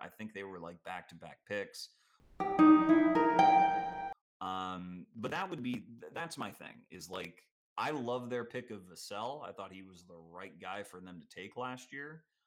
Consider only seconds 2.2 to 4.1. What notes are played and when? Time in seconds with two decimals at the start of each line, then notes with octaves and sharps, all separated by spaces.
2.40 G4
2.59 D#4
2.89 E4
3.15 A#4
3.39 G5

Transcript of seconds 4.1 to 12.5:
Um, but that would be that's my thing is like I love their pick of Vassell. I thought he was the right guy for them to take last year.